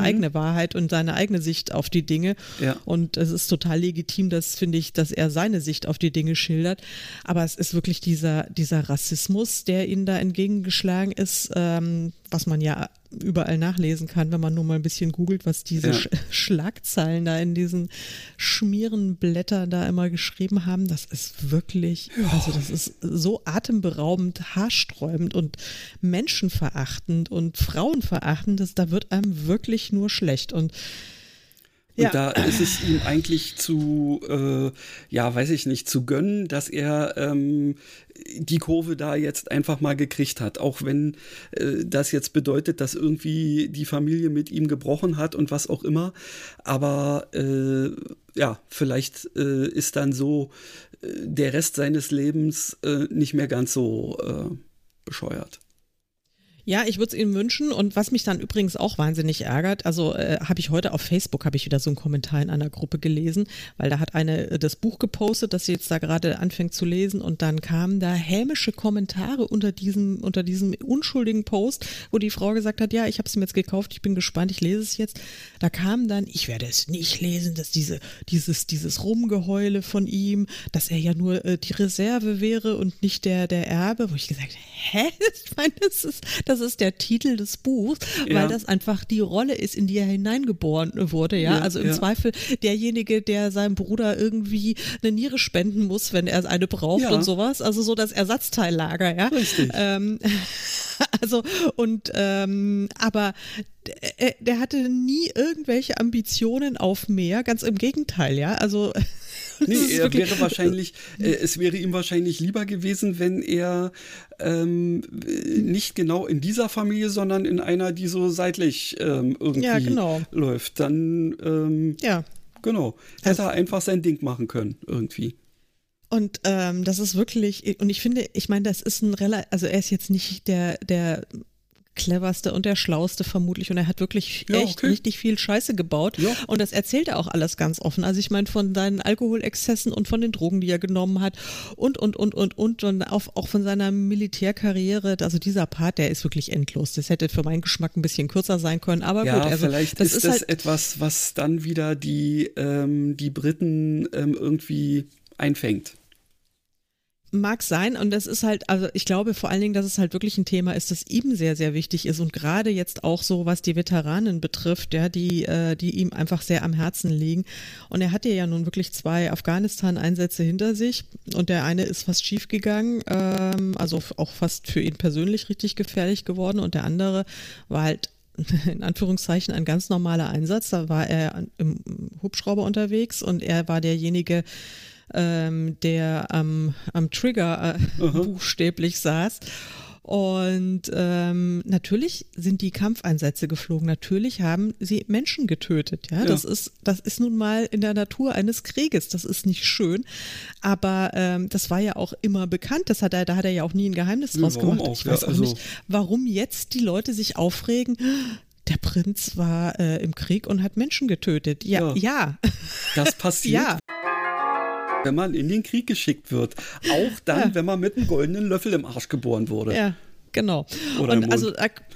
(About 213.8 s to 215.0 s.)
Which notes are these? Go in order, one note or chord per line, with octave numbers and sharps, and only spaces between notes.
E4 D#5 B5
F3 F4 G4 G#5
F5
A#3 C#4 F4
E5 G#5
F3 E4 F#4 C5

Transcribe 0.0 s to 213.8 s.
eigene Wahrheit und seine eigene Sicht auf die Dinge ja. und es ist total legitim, das finde ich, dass er seine Sicht auf die Dinge schildert, aber es ist wirklich dieser, dieser Rassismus, der ihnen da entgegengeschlagen ist, ähm, was man ja überall nachlesen kann, wenn man nur mal ein bisschen googelt, was diese ja. Sch Schlagzeilen da in diesen Schmierenblättern da immer geschrieben haben. Das ist wirklich, ja. also das ist so atemberaubend, haarsträubend und menschenverachtend und frauenverachtend, dass da wird einem wirklich nur schlecht. Und und ja. da ist es ihm eigentlich zu, äh, ja, weiß ich nicht, zu gönnen, dass er ähm, die Kurve da jetzt einfach mal gekriegt hat. Auch wenn äh, das jetzt bedeutet, dass irgendwie die Familie mit ihm gebrochen hat und was auch immer. Aber äh, ja, vielleicht äh, ist dann so äh, der Rest seines Lebens äh, nicht mehr ganz so äh, bescheuert. Ja, ich würde es Ihnen wünschen. Und was mich dann übrigens auch wahnsinnig ärgert, also äh, habe ich heute auf Facebook, habe ich wieder so einen Kommentar in einer Gruppe gelesen, weil da hat eine äh, das Buch gepostet, das sie jetzt da gerade anfängt zu lesen und dann kamen da hämische Kommentare unter diesem, unter diesem unschuldigen Post, wo die Frau gesagt hat, ja, ich habe es mir jetzt gekauft, ich bin gespannt, ich lese es jetzt. Da kam dann, ich werde es nicht lesen, dass diese, dieses, dieses Rumgeheule von ihm, dass er ja nur äh, die Reserve wäre und nicht der, der Erbe, wo ich gesagt, hä? Ich meine, das ist, das das ist der Titel des Buchs, ja. weil das einfach die Rolle ist, in die er hineingeboren wurde, ja. ja also im ja. Zweifel derjenige, der seinem Bruder irgendwie eine Niere spenden muss, wenn er eine braucht und sowas. Also so das Ersatzteillager, ja. Richtig. Ähm, also und ähm, aber der, der hatte nie irgendwelche Ambitionen auf mehr, ganz im Gegenteil, ja. Also Nee, er wäre wahrscheinlich, äh, es wäre ihm wahrscheinlich lieber gewesen, wenn er ähm, nicht genau in dieser Familie, sondern in einer, die so seitlich ähm, irgendwie ja, genau. läuft. Dann ähm, ja. genau, hätte also, er einfach sein Ding machen können, irgendwie. Und ähm, das ist wirklich, und ich finde, ich meine, das ist ein relativ, also er ist jetzt nicht der, der cleverste und der schlauste vermutlich und er hat wirklich ja, echt okay. richtig viel Scheiße gebaut ja. und das erzählt er auch alles ganz offen. Also ich meine von seinen Alkoholexzessen und von den Drogen, die er genommen hat und und und und und und auch, auch von seiner Militärkarriere. Also dieser Part, der ist wirklich endlos. Das hätte für meinen Geschmack ein bisschen kürzer sein können, aber ja, gut. Also, vielleicht das ist, ist das halt etwas, was dann wieder die ähm, die Briten ähm, irgendwie einfängt. Mag sein und das ist halt, also ich glaube vor allen Dingen, dass es halt wirklich ein Thema ist, das ihm sehr, sehr wichtig ist und gerade jetzt auch so, was die Veteranen betrifft, ja, die, äh, die ihm einfach sehr am Herzen liegen. Und er hatte ja nun wirklich zwei Afghanistan-Einsätze hinter sich und der eine ist fast schief gegangen, ähm, also auch fast für ihn persönlich richtig gefährlich geworden und der andere war halt in Anführungszeichen ein ganz normaler Einsatz. Da war er im Hubschrauber unterwegs und er war derjenige, ähm, der am, am Trigger äh, buchstäblich saß. Und ähm, natürlich sind die Kampfeinsätze geflogen. Natürlich haben sie Menschen getötet. Ja, ja, das ist das ist nun mal in der Natur eines Krieges. Das ist nicht schön, aber ähm, das war ja auch immer bekannt. Das hat er, da hat er ja auch nie ein Geheimnis draus gemacht. Auch, ich weiß ja, also auch nicht, warum jetzt die Leute sich aufregen der Prinz war äh, im Krieg und hat Menschen getötet. Ja, ja. ja. Das passiert, ja.